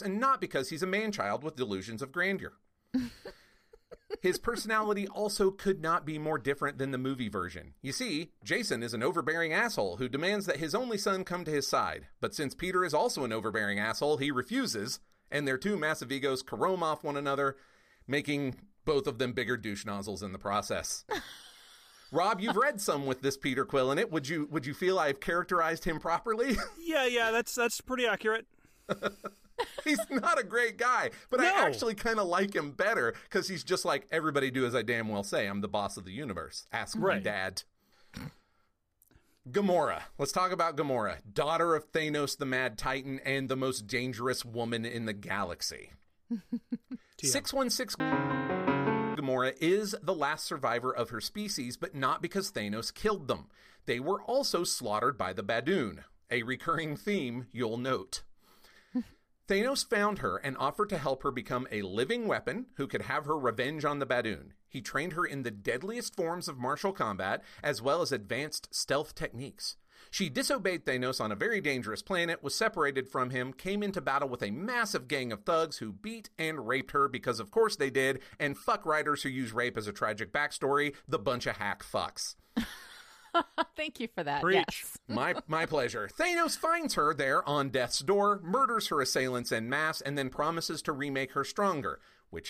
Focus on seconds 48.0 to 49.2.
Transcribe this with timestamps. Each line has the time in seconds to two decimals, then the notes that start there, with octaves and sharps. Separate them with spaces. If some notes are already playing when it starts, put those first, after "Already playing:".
Already playing: D#3 C4
48.12 C#3
48.30 C4
48.49 F#3
48.67 C#3
48.87 A3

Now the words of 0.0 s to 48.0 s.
and not because he's a man child with delusions of grandeur. His personality also could not be more different than the movie version. You see, Jason is an overbearing asshole who demands that his only son come to his side. But since Peter is also an overbearing asshole, he refuses, and their two massive egos carome off one another, making both of them bigger douche nozzles in the process. Rob, you've read some with this Peter Quill in it. Would you would you feel I've characterized him properly? Yeah, yeah, that's that's pretty accurate. he's not a great guy, but I actually kind of like him better because he's just like everybody do as I damn well say. I'm the boss of the universe. Ask my dad. Gamora. Let's talk about Gamora, daughter of Thanos the Mad Titan and the most dangerous woman in the galaxy. 616